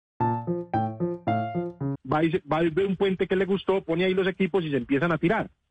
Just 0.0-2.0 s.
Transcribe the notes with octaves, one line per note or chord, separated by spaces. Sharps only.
A#2 A5
F3
A2 G5
F3
A2 F5
F3
C#3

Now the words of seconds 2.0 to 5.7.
va y, va a ver un puente que le gustó, pone ahí los equipos y se empiezan a tirar.